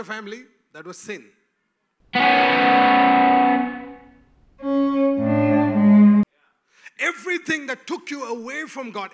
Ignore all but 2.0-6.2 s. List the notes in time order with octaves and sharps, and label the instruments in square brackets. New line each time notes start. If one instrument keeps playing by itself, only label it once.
[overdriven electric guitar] B3 C#4
[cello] C#4
A2 D4
G#3